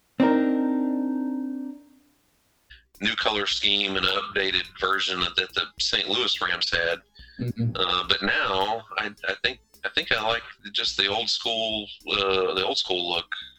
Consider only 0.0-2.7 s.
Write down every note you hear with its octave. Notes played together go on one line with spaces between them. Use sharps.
C4 D4 D#4 A#4